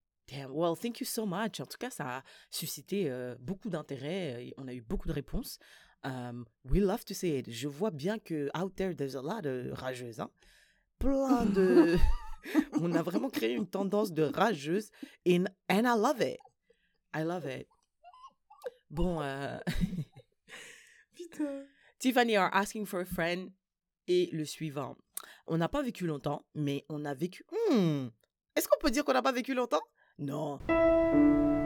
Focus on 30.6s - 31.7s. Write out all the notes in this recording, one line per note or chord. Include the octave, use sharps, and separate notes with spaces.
E4 E5
D3